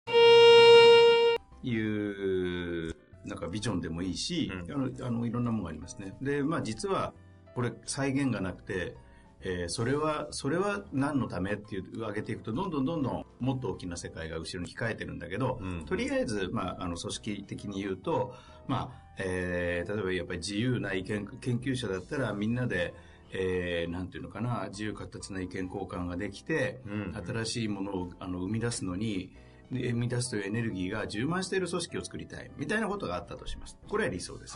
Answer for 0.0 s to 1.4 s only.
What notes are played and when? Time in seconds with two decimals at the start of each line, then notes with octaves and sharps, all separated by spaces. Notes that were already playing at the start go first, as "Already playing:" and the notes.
0.12 A#4